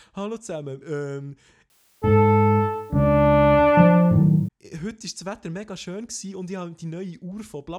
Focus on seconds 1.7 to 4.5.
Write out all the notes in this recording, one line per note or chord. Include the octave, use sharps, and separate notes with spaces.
G#2 A4
C#2 D4
F3
A2 D#3 F#3